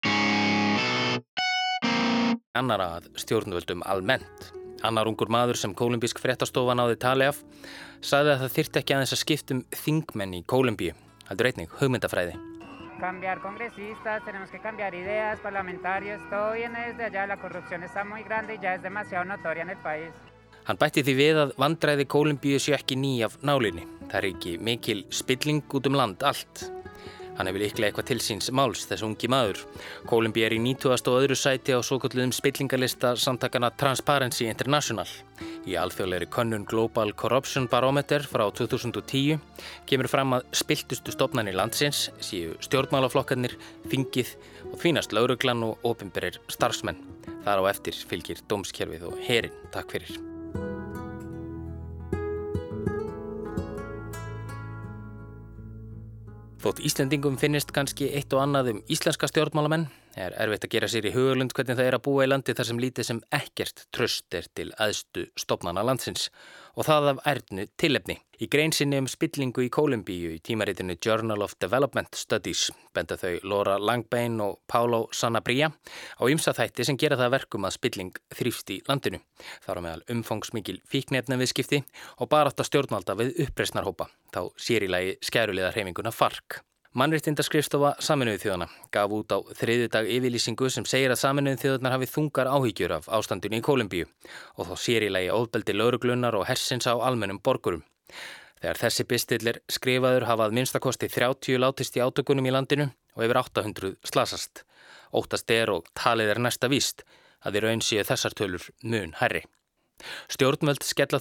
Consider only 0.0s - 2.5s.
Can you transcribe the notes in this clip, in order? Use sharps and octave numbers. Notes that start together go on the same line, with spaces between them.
G#2 C#4
B2 A4
F#5
A#3 C4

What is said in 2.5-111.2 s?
annara að stjórnvöldum almennt. Annar ungur maður sem kolumbísk fréttastofa náði tali af sagði að það þyrtti ekki aðeins að skiptum þingmenn í Kolumbíu, heldur einnig hugmyndafræði. Cambiar congresistas, tenemos que cambiar ideas, parlamentarios, todo viene desde allá, la corrupción está muy grande y ya es demasiado notoria en el país. Hann bætti því við að vandræði Kólumbíu sé ekki ný af nálinni. Það er ekki mikil spilling út um land allt. Hann hefur líklega eitthvað til síns máls, þessu ungi maður. Kólumbí er í 90. og öðru sæti á svo kalluðum spillingalista samtakana Transparency International. Í alþjóðleiri könnun Global Corruption Barometer frá 2010 kemur fram að spiltustu stopnarnir landsins séu stjórnmálaflokkarnir, þingið og þvínast lauruglan og ofinberir starfsmenn. Þar á eftir fylgir dómskerfið og herin. Takk fyrir. Þótt Íslendingum finnist kannski eitt og annað um íslenska stjórnmálamenn er erfitt að gera sér í hugulund hvernig það er að búa í landi þar sem lítið sem ekkert tröst er til aðstu stopnana landsins og það af ærnu tilefni. Í greinsinni um spillingu í Kólumbíu í tímaritinu Journal of Development Studies benda þau Laura Langbein og Paulo Sanabria á ymsa þætti sem gera það verkum að spilling þrýfst í landinu. Það er meðal umfangsmikil fíknefna viðskipti og bara átt að stjórnvalda við uppreysnarhópa, þá sér í lagi skæruliða hreyfinguna FARC. Mannréttindaskrifstofa Saminuðu þjóðana gaf út á þriði dag yfirlýsingu sem segir að Saminuðu þjóðanar hafi þungar áhyggjur af ástandinu í Kólumbíu og þó sér í lagi óðbeldi lauruglunar og hersins á almennum borgurum. Þegar þessi bistillir skrifaður hafað minnstakosti 30 látist í átökunum í landinu og yfir 800 slasast. Óttast er og talið er næsta víst að þeir raun séu þessar tölur mun herri. Stjórnvöld skella